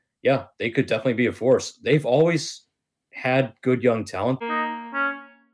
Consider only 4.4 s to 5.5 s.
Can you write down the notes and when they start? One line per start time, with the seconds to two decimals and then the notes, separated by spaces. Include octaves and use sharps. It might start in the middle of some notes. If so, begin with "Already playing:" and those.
Already playing: A#3
4.49 D#4
4.94 C#4